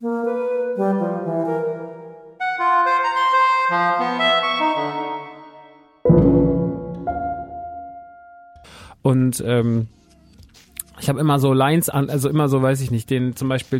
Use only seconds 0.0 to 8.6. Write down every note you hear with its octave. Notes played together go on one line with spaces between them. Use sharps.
A#3
B4
G3
F3
E3
A#4
F#5
F4
C5
A#5
C6
C5
F3
B3
E5
C#6
D#4
D3
A#1 B4
C#4
F5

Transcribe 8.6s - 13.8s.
Und ähm, ich habe immer so Lines an, also immer so, weiß ich nicht, den zum Beispiel